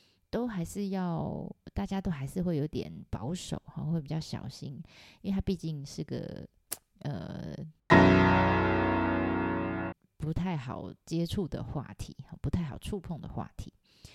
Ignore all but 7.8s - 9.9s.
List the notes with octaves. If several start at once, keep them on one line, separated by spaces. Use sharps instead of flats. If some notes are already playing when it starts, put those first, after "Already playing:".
B1 F#2 E3 E4 A#6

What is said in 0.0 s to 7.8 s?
都还是要大家都还是会有点保守哈，会比较小心，因为它毕竟是个。呃，